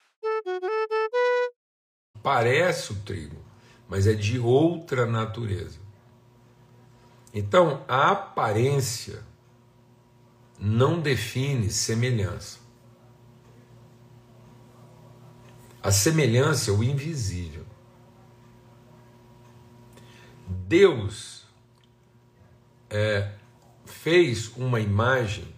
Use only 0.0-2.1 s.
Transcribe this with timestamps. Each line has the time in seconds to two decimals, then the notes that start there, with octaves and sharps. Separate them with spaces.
0.23 A4
0.45 F#4
0.61 F#4
0.68 A4
0.90 A4
1.12 B4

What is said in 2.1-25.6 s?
parece o trigo, mas é de outra natureza. Então, a aparência não define semelhança. A semelhança é o invisível. Deus é, fez uma imagem